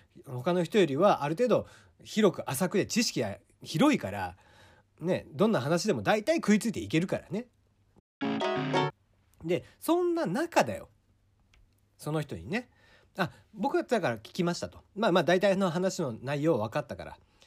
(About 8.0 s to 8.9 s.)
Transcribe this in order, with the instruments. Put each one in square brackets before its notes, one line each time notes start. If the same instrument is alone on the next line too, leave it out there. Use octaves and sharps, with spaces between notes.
[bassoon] C#3 [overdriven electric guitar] A3 C#4
[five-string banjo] G#3 D#4 [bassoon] F#4 [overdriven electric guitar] E5
[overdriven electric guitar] D3 C4
[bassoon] F#4 [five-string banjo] A4 A#4 C#5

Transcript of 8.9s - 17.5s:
で、そんな中だよ。その人にね。あ、僕はだから聞きましたと。まあまあ大体の話の内容は分かったから。